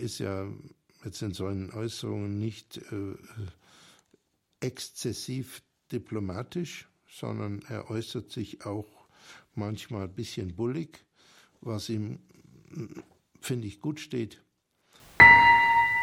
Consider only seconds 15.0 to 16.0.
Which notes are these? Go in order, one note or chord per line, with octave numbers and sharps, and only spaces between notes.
A#5 B6